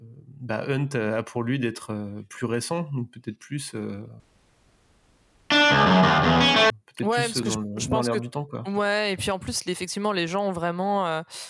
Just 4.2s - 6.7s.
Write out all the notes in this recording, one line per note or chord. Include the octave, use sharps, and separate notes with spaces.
D4
C#2
F#2
D#2
E2
C#4
A3